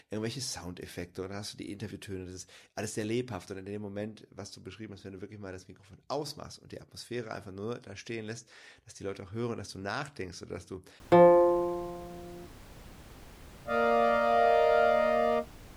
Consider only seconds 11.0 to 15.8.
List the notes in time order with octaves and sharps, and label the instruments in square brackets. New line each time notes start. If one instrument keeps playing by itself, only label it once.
[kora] F3
[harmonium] A#3 D5 D#5 F5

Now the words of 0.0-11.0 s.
irgendwelche Soundeffekte und dann hast du die Interviewtöne, das ist alles sehr lebhaft und in dem Moment, was du beschrieben hast, wenn du wirklich mal das Mikrofon ausmachst und die Atmosphäre einfach nur da stehen lässt, dass die Leute auch hören, dass du nachdenkst oder dass du